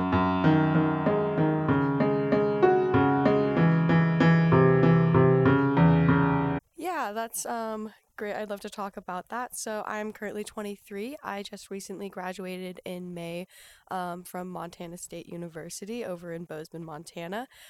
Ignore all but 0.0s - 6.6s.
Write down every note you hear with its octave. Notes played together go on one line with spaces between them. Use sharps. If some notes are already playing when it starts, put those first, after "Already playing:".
Already playing: F#2
F#2
D#3
D#3
G#3
D#3
C#3
G#3
G#3
F#4
C#3
G#3
E3
E3
E3
C3
E3
C3
C#3
E2
C#3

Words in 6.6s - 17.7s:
Yeah, that's um, great. I'd love to talk about that. So I'm currently 23. I just recently graduated in May um, from Montana State University over in Bozeman, Montana.